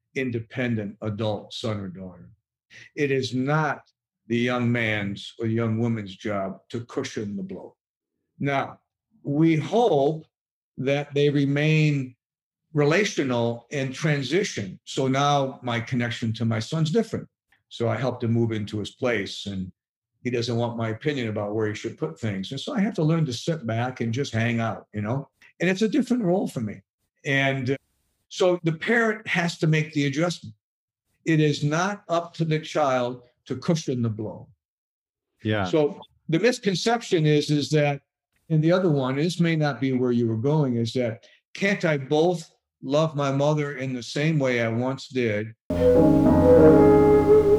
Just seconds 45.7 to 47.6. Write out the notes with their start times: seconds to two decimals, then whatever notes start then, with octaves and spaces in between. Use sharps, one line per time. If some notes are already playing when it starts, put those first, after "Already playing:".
Already playing: F2
45.79 B4
45.95 D#3 G#3 C#4
46.26 F2
46.42 B4
46.56 D#3 G#3 C#4 A#4
46.72 G#4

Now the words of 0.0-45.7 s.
independent adult son or daughter. It is not the young man's or young woman's job to cushion the blow. Now, we hope that they remain relational and transition. So now my connection to my son's different. So I helped him move into his place and he doesn't want my opinion about where he should put things. And so I have to learn to sit back and just hang out, you know? And it's a different role for me. And uh, so the parent has to make the adjustment. It is not up to the child to cushion the blow. Yeah. So the misconception is is that and the other one, this may not be where you were going, is that can't I both love my mother in the same way I once did